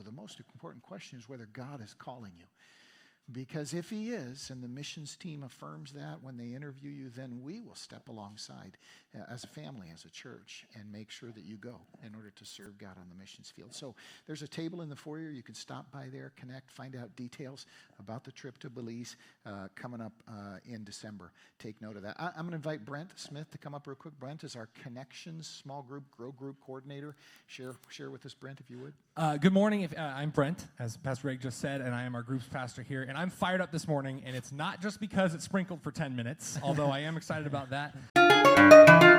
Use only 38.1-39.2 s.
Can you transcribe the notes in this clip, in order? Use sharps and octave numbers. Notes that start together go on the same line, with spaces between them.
F4
G#4
C#5
G2
D#5
E3
F4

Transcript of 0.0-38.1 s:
The most important question is whether God is calling you. Because if he is, and the missions team affirms that when they interview you, then we will step alongside uh, as a family, as a church, and make sure that you go in order to serve God on the missions field. So there's a table in the foyer. You can stop by there, connect, find out details about the trip to Belize uh, coming up uh, in December. Take note of that. I, am going to invite Brent Smith to come up real quick. Brent is our Connections Small Group Grow Group Coordinator. Share, share with us, Brent, if you would. Uh, good morning. If, uh, I'm Brent, as Pastor Greg just said, and I am our group's pastor here and I'm fired up this morning, and it's not just because it's sprinkled for 10 minutes, although I am excited about that.